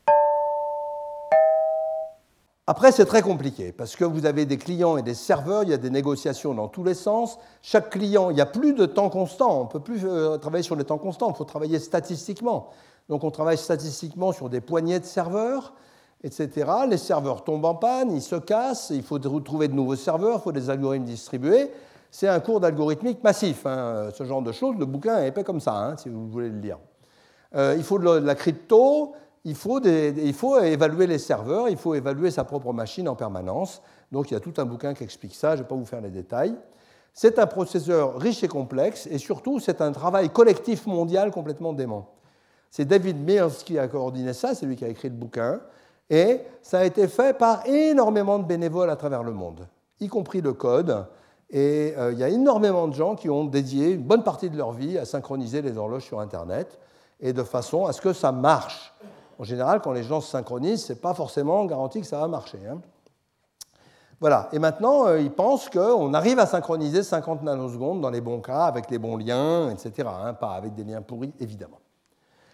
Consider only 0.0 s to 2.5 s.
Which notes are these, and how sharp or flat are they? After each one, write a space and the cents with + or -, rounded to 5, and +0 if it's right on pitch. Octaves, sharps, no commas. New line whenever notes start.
D5 +0 A5 +20
D#5 +40 G5 +0